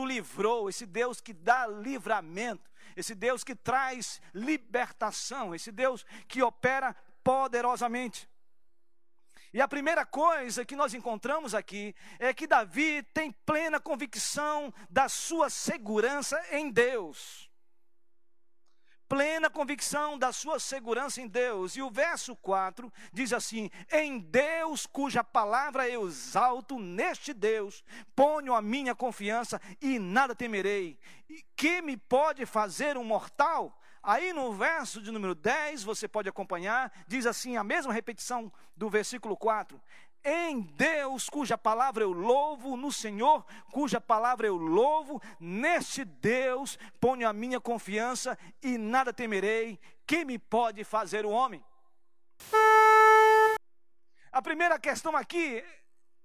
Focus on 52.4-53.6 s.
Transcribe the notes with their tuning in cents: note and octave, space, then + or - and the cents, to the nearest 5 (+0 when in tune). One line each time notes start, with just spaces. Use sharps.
A4 -15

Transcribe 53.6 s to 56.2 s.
A primeira questão aqui